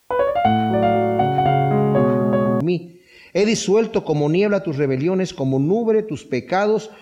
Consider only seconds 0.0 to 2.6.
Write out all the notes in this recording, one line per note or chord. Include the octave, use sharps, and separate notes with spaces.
B4
C#5
D5
F5
A2 F#5
F#3 D5
F5
F#3
C#3 F#5
F#5
C#3 F5
G#3
B2 C#5
G#3
C#5
B2